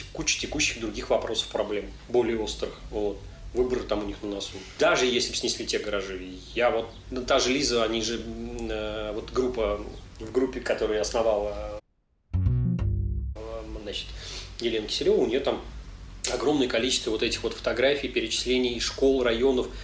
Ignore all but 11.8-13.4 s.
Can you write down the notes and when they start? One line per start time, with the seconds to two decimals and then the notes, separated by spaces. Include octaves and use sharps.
12.34 F#2
12.46 B1 B2
12.65 F3
12.79 G1 C2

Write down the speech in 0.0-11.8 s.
куча текущих других вопросов, проблем, более острых. Вот выборы там у них на носу. Даже если бы снесли те гаражи. Я вот, ну, та же Лиза, они же, вот группа, в группе, которую основала,